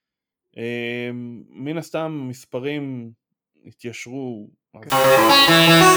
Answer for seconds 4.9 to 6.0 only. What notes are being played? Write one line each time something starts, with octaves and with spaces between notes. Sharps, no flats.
C3
C3
A2
C#4
E3
E3
F#4